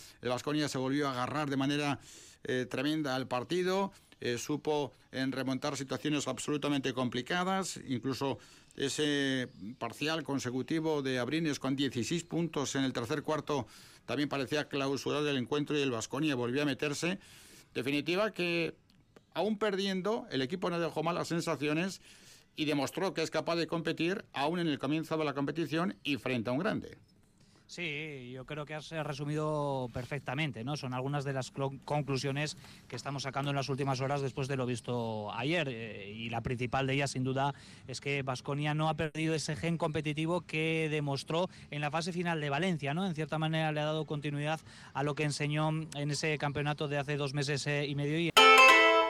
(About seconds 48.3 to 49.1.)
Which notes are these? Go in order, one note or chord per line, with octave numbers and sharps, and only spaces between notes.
C4 A4
C5
E4 A4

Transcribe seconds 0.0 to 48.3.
El Vasconia se volvió a agarrar de manera tremenda al partido. supo en remontar situaciones absolutamente complicadas, incluso ese parcial consecutivo de Abrines con 16 puntos en el tercer cuarto también parecía clausurar el encuentro y el Vasconia volvió a meterse. Definitiva que, aún perdiendo, el equipo no dejó malas sensaciones y demostró que es capaz de competir aún en el comienzo de la competición y frente a un grande. Sí, yo creo que has resumido perfectamente, ¿no? Son algunas de las conclusiones que estamos sacando en las últimas horas después de lo visto ayer. Eh, y la principal de ellas, sin duda, es que Vasconia no ha perdido ese gen competitivo que demostró en la fase final de Valencia, ¿no? En cierta manera le ha dado continuidad a lo que enseñó en ese campeonato de hace dos meses eh, y medio y